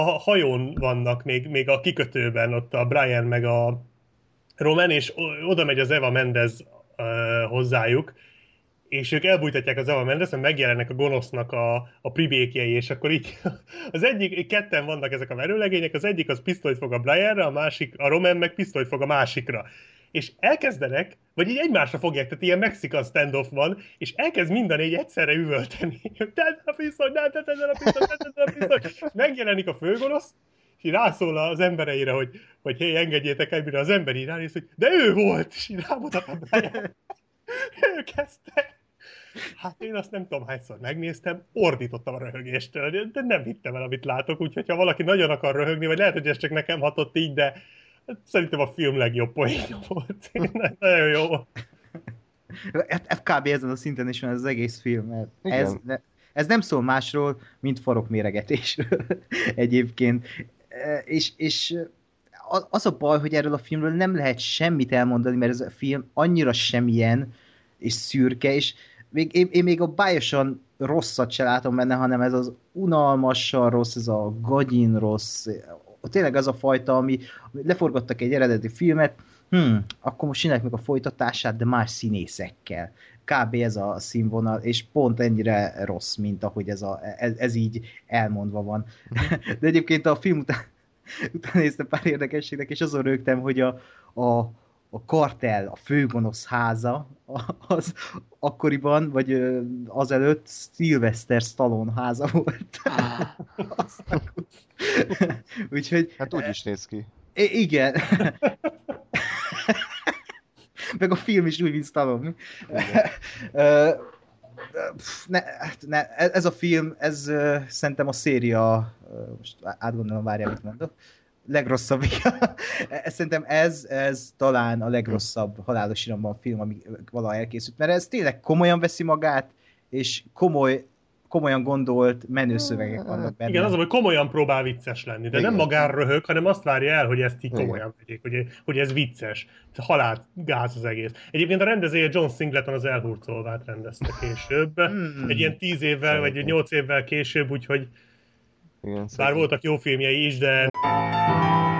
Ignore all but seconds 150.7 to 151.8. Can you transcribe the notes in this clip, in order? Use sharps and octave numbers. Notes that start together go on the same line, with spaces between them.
B5
A1 F5 A5
F5 A5
G2 E3
G5 B5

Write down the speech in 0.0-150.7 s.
hajón vannak még, még a kikötőben, ott a Brian meg a Roman, és oda megy az Eva Mendez uh, hozzájuk, és ők elbújtatják az Eva Mendes, mert megjelennek a gonosznak a, a pribékjei, és akkor így az egyik, ketten vannak ezek a verőlegények, az egyik az pisztolyt fog a Brianre, a másik, a Roman meg pisztolyt fog a másikra. És elkezdenek, vagy így egymásra fogják, tehát ilyen Mexican standoff van, és elkezd minden négy egyszerre üvölteni. Tedd a pisztolyt, ne tedd a pisztolyt, ne tedd a pisztolyt. És megjelenik a főgonosz, és rászól az embereire, hogy, hogy hé, engedjétek el, mire az ember így ránéz, hogy de ő volt, és így rámutat a ő kezdte. Hát én azt nem tudom hányszor megnéztem, ordítottam a röhögéstől, de- nem hittem el, amit látok, úgyhogy ha valaki nagyon akar röhögni, vagy lehet, hogy ez csak nekem hatott így, de hát szerintem a film legjobb poénja volt. Nagyon jó. Hát hát kb. ezen a szinten is van ez az egész film, mert Igen. ez, ne, ez nem szól másról, mint farokméregetésről egyébként. E, És, és az a baj, hogy erről a filmről nem lehet semmit elmondani, mert ez a film annyira semmilyen és szürke, és még, én, én még a bájosan rosszat se látom benne, hanem ez az unalmasan rossz, ez a gagyin rossz, tényleg az a fajta, ami ami leforgattak egy eredeti filmet, hm, akkor most csinálják meg a folytatását, de más színészekkel. Kb. ez a színvonal, és pont ennyire rossz, mint ahogy ez, a, ez, ez így elmondva van. De egyébként a film után, után néztem pár érdekességnek, és azon rögtem, hogy a, a, a kartel, a főgonosz háza, az akkoriban, vagy azelőtt Sylvester Stallone háza volt. Úgyhogy Hát úgy is néz ki. Igen. Meg a film is úgy, mint Stallone. ne, hát ne, ez a film, ez szerintem a széria, most átgondolom, várjál, mit mondok, legrosszabb. szerintem ez, ez talán a legrosszabb halálos iramban film, ami valaha elkészült, mert ez tényleg komolyan veszi magát, és komoly, komolyan gondolt menő szövegek vannak benne. Igen, az, hogy komolyan próbál vicces lenni, de Igen. nem magára röhög, hanem azt várja el, hogy ezt így komolyan vegyék, hogy, hogy ez vicces. Halál gáz az egész. Egyébként a rendezője John Singleton az elhurcolvát rendezte később. Hmm. Egy ilyen tíz évvel, vagy nyolc évvel később, úgyhogy Igen, bár szerintem voltak jó filmjei is, de Nem.